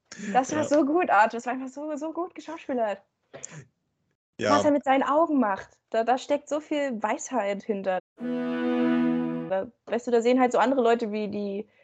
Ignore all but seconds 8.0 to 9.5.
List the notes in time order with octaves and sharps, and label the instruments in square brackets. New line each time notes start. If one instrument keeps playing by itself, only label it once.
[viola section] E3 B3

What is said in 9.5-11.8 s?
Da, weißt du, da sehen halt so andere Leute wie die